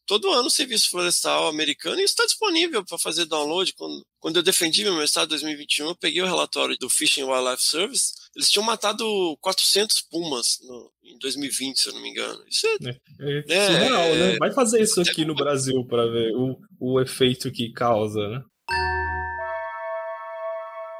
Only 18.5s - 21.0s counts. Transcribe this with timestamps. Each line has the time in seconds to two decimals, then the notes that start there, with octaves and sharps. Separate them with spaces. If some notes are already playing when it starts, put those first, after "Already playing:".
18.69 D#2 F#4 A#5 G6 A6
19.38 E5 C#6